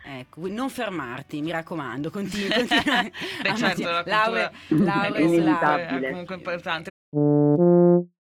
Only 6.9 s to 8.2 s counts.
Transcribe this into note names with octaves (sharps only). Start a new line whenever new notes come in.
D3
F3